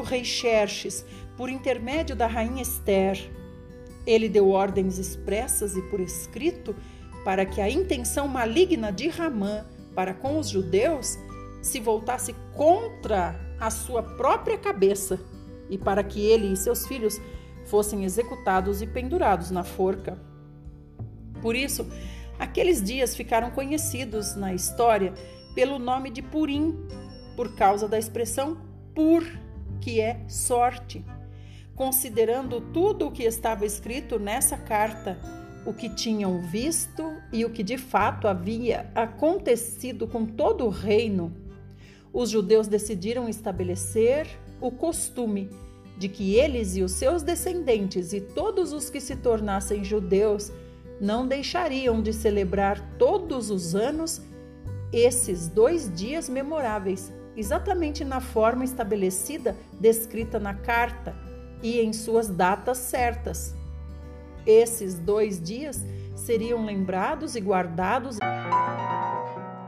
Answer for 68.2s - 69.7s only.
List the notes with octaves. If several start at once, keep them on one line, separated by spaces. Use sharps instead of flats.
A#2 F#5
F3
B5
A#2
A#5
F3 A#5
A#5
B2
F#3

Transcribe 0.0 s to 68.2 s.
rei Xerxes por intermédio da rainha Esther, ele deu ordens expressas e por escrito para que a intenção maligna de Ramã para com os judeus se voltasse contra a sua própria cabeça e para que ele e seus filhos fossem executados e pendurados na forca. Por isso, Aqueles dias ficaram conhecidos na história pelo nome de Purim, por causa da expressão pur, que é sorte. Considerando tudo o que estava escrito nessa carta, o que tinham visto e o que de fato havia acontecido com todo o reino, os judeus decidiram estabelecer o costume de que eles e os seus descendentes e todos os que se tornassem judeus não deixariam de celebrar todos os anos esses dois dias memoráveis, exatamente na forma estabelecida, descrita na carta e em suas datas certas. Esses dois dias seriam lembrados e guardados